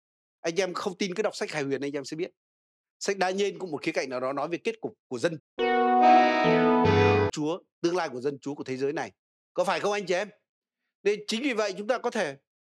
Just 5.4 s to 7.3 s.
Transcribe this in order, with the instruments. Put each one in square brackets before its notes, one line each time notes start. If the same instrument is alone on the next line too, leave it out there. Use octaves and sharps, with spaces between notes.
[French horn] B3 [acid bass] F#4 [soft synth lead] A#4
[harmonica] D#4 E4 [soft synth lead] F#5
[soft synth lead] E3 [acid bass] B3 [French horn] A4
[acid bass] G2 [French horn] E3 [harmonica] A3 B3 B4 [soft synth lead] G#4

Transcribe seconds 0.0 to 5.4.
Anh em không tin cứ đọc sách hài huyền anh em sẽ biết. Sách đa nhiên cũng một khía cạnh nào đó nói về kết cục của dân